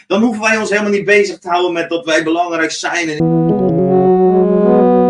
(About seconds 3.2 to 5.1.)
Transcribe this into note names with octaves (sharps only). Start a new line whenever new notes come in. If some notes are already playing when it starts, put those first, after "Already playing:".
Already playing: E3 B3
C#3 G#3
F#3
E3
F#3
F#4
G#3
B3